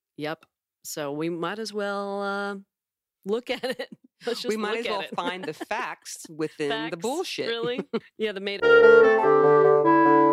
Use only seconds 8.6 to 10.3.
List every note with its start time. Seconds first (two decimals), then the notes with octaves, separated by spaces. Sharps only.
8.62 D2 A#4
8.82 A3 A#4
9.02 C4 A4
9.18 A4
9.23 D3 G4
9.43 D3
9.64 D3
9.84 D3 E4
10.05 D3